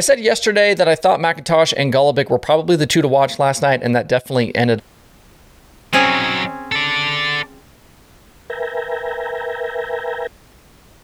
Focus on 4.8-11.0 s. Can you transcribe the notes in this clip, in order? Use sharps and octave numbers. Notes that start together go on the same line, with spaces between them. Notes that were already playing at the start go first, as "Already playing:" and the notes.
F#3 C4 C#4 D#4 G#4
A4 D5
A#4 B4 E5 G5 G#5 A#5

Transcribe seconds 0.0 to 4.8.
said yesterday that I thought McIntosh and Golobic were probably the two to watch last night, and that definitely ended